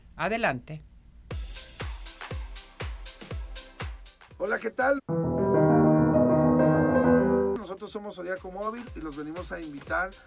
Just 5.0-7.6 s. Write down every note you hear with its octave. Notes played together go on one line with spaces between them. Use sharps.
E3
E1
G3
D#3
D#2
D#3
E1
E2 D#5
D#3
E2
D#3 C5
E2
E2
C5
E2 B4
G3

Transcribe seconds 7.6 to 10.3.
Nosotros somos Zodíaco Móvil y los venimos a invitar